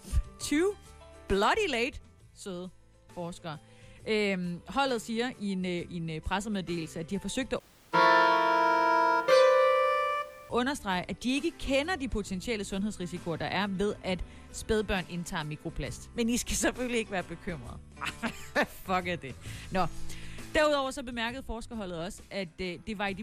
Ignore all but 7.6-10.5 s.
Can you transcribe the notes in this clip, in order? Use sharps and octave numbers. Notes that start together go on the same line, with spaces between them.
F3 A3 E4 A#4
B4 C5 D5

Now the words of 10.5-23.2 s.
understrege, at de ikke kender de potentielle sundhedsrisikoer, der er ved, at spædbørn indtager mikroplast. Men I skal selvfølgelig ikke være bekymrede. Fuck er det. Nå, Derudover så bemærkede forskerholdet også, at øh, det var i de